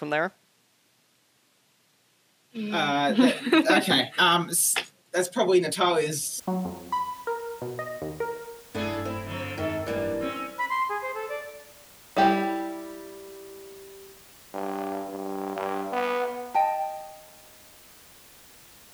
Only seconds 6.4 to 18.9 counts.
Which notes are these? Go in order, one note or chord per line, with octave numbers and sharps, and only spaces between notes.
F#3
F2
B5
A#4
B2
D#5
D#2
A#4
D1 G2 D3 A3 D4 E4 G#4 A4
C4 E4
D3 F3
F2 D#3 G#3 A4
D1 E3 G3 A#3 D4
C4 C#4
B5
C6
G#4
C5
A4
D5
G3 E4 G4
G2
G2
G2
B3
D#5 G5 A5